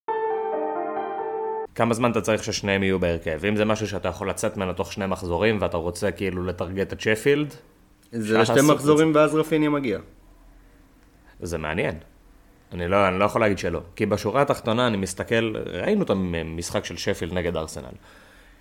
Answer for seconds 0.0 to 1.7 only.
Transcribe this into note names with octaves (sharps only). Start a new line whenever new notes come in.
A4 A5
G4 G5
D#4 D#5
F4 F5
G4 G5
A4 A5